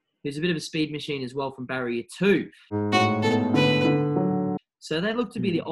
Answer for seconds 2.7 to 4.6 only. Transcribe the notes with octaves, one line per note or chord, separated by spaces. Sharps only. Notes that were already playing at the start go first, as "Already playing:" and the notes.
Already playing: G#2
A2 F#4
B2 A4
D3 B4
D3
F#3